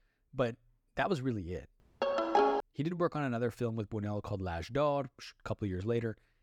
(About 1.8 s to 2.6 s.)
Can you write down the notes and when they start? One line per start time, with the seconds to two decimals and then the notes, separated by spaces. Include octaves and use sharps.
2.02 C5 C#5
2.18 E4
2.35 C#4 G#4 G#5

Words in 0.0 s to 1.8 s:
but that was really it.